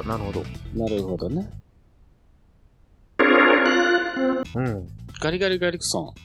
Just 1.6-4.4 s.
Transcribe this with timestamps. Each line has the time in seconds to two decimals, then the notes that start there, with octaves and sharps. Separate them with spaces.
3.19 C4 D4 F4 G#4 A#4 C#5
3.66 F4 F#6
4.17 C4